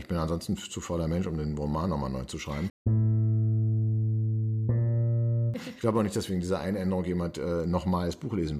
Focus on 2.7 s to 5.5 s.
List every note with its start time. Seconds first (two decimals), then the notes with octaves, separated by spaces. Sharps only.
2.86 A2
4.69 A#2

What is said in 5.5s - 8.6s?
Ich glaube auch nicht, dass wegen dieser einen Änderung jemand äh, nochmal das Buch lesen